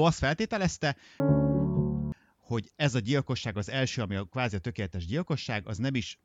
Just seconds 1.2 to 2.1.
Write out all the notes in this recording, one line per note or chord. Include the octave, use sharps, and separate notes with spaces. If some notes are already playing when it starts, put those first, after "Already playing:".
Already playing: D3 C#4
D2
F#3
D2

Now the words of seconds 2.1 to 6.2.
hogy ez a gyilkosság az első, ami a kvázi a tökéletes gyilkosság, az nem is